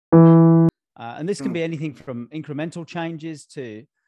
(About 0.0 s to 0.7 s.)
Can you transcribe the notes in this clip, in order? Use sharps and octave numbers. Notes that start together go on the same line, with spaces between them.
E3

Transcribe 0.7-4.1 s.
Uh, and this can be anything from incremental changes to